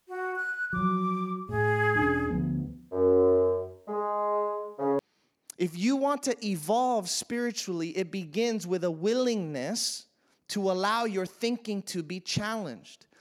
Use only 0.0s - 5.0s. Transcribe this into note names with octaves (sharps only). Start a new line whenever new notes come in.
F#4
F#6
F3 F#3 D6
A2 G#4
E1 C#4 D4
D2 F3 B3
F#2
G#3
C#3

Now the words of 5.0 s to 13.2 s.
If you want to evolve spiritually, it begins with a willingness to allow your thinking to be challenged.